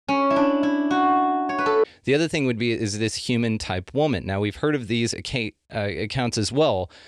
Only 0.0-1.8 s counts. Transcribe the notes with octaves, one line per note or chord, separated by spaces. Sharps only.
C#4
E4
D4
E4
F#4
C#5
B4
A4